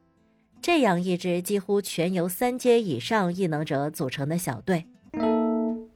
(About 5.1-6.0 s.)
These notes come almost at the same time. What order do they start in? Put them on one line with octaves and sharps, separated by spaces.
D#4 A#3 E5 A4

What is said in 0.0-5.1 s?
这样一支几乎全由三阶以上异能者组成的小队，